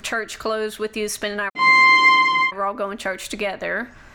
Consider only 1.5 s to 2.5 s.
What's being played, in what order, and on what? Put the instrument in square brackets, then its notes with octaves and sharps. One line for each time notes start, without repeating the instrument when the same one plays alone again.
[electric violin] C6